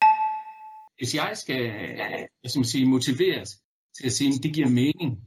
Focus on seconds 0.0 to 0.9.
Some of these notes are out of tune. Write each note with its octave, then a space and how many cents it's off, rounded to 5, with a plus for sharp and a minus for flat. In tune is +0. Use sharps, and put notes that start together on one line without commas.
A5 -25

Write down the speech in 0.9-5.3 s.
Hvis jeg skal jeg skal sige, motiveres til at sige, at det giver mening